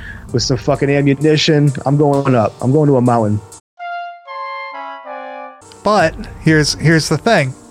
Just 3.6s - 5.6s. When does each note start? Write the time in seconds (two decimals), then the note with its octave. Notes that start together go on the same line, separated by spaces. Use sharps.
3.80 F5
4.27 C#5 A5 C6
4.73 C#4 C#5 E5 B5
5.05 C4 D5 F#5 G#5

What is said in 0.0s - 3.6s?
with some fucking ammunition. I'm going up. I'm going to a mountain.